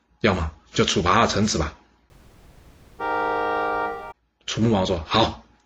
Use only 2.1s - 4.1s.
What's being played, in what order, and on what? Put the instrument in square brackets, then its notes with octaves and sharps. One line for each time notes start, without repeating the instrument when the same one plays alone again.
[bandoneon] G#2 G4 A#4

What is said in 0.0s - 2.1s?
要么就处罚他臣子吧。”